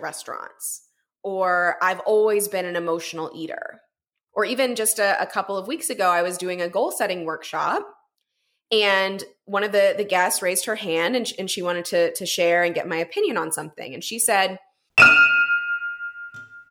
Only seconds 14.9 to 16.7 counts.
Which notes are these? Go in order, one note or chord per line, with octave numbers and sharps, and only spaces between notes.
F6 D#7 E7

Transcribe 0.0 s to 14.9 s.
restaurants. Or I've always been an emotional eater. Or even just a, a couple of weeks ago, I was doing a goal setting workshop and one of the, the guests raised her hand and, sh- and she wanted to, to share and get my opinion on something. And she said,